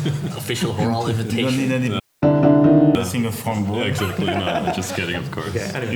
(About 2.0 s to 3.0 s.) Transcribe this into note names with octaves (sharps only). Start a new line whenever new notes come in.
C2 D3 D4
C2 D3 D4
C2 D#3 D#4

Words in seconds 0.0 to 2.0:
Official HORAL invitation. You don't need any no.